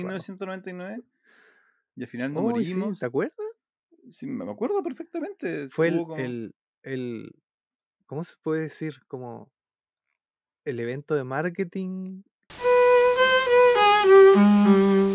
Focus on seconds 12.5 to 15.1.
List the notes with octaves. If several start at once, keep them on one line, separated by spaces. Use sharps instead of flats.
B4
C5
B4
G#4
G4
G#3
G3